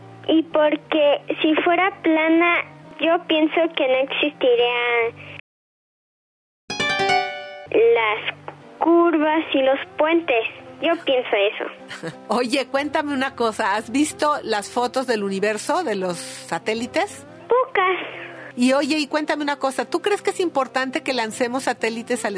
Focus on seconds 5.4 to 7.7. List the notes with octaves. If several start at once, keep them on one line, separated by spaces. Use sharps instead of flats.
G#5
D5
G5
G4
F#5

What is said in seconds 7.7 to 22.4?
las curvas y los puentes. Yo pienso eso. Oye, cuéntame una cosa. ¿Has visto las fotos del universo, de los satélites? Pocas. Y oye, y cuéntame una cosa, ¿tú crees que es importante que lancemos satélites al